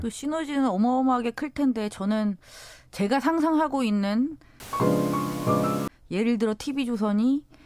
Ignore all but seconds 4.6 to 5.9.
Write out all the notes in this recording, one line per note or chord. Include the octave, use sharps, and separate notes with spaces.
C#6
C#3 F3 G#3 B3 D4 C6
C#6
C#3 F3 G#3 B3 D4 D6
E6